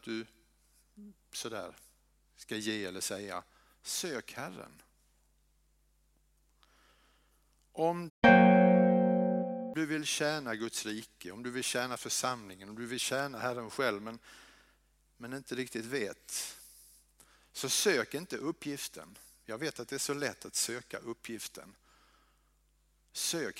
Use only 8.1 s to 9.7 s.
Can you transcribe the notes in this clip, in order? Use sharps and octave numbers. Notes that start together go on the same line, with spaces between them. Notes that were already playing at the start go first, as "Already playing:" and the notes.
F#3 A#3 C5 C#5 G5